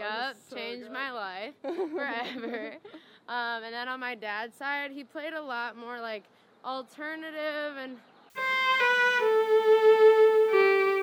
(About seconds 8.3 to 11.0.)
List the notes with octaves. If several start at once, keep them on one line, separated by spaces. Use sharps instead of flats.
C5
B4
A4
G4